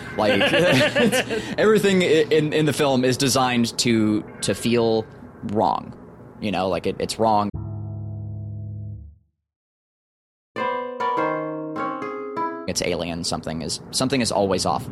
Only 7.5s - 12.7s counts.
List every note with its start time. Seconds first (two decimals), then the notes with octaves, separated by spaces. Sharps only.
7.54 D2 G#2 E3
10.56 B3 C5 D5
11.00 B3 A#4 C#5 D5
11.17 D#3 C#4 C5
11.76 C4 C#4 C#5
12.02 G#4
12.37 E4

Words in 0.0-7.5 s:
Like everything in in the film is designed to to feel wrong. You know, like it, it's wrong.